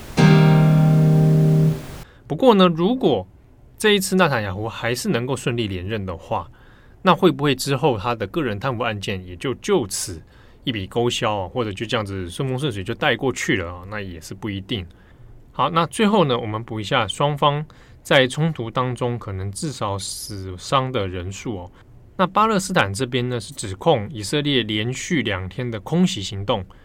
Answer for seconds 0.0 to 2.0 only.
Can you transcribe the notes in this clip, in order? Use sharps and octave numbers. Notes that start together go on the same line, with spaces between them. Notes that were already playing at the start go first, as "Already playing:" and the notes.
C3 D#3 G3 A#3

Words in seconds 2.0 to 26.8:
不过呢，如果这一次纳坦雅胡还是能够顺利连任的话，那会不会之后他的个人贪腐案件也就就此一笔勾销，或者就这样子顺风顺水就带过去了啊？那也是不一定。好，那最后呢，我们补一下双方。在冲突当中，可能至少死伤的人数哦。那巴勒斯坦这边呢，是指控以色列连续两天的空袭行动，